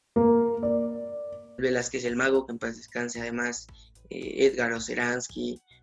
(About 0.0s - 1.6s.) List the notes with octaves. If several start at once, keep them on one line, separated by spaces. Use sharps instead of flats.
A#3
D5